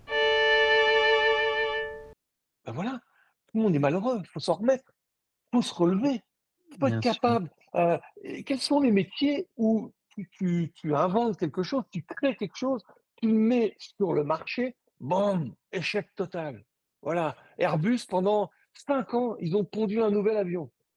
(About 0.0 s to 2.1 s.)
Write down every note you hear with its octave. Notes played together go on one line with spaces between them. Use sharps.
A4 D5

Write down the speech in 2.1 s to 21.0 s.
ben voilà, tout le monde est malheureux, il faut s'en remettre, il faut se relever, il faut être capable. Euh, quels sont les métiers où tu, tu, inventes quelque chose, tu crées quelque chose, tu mets sur le marché, boum, échec total. Voilà, Airbus, pendant cinq ans, ils ont pondu un nouvel avion.